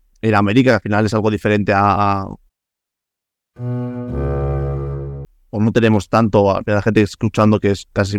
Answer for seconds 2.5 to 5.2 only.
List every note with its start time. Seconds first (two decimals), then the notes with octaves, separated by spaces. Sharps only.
3.57 B2
4.10 C#2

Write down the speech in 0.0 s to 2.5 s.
en América, que al final es algo diferente a,